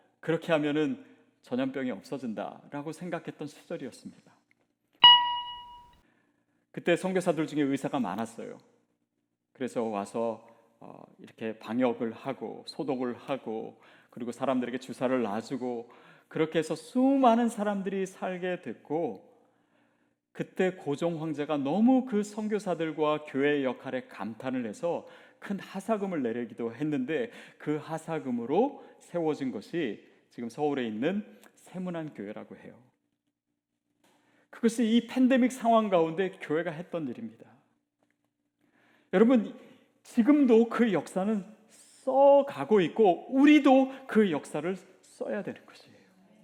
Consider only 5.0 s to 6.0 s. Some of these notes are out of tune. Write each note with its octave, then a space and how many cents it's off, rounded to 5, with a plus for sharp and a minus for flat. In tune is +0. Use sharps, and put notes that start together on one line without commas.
B5 -35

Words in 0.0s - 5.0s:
그렇게 하면은 전염병이 없어진다라고 생각했던 시절이었습니다.